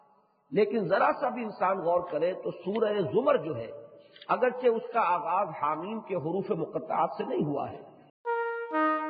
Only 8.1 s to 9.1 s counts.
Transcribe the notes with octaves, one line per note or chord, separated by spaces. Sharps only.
A#4
D#4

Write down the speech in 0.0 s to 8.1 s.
لیکن ذرا سا بھی انسان غور کرے تو سورہ زمر جو ہے، اگرچہ اس کا آغاز حامیم کے حروف مقطعات سے نہیں ہوا ہے،